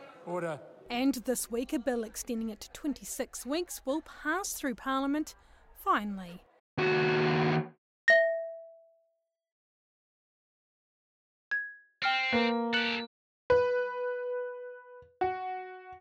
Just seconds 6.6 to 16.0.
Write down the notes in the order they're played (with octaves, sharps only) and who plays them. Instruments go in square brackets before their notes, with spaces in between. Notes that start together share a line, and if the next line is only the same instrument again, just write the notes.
[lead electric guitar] D#2 F#4
[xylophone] E5 A#6
G#6
[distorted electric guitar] C4 [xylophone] G5 F6 C#7
[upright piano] A#3 [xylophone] B4
[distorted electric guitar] G4 A4 [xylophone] F#6 C#7 F#7
[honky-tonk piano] B4
F#4